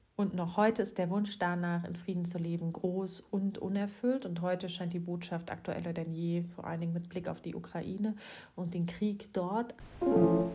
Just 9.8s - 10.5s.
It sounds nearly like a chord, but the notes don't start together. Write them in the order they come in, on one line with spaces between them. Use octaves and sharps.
F4 C#4 A3 F3 E3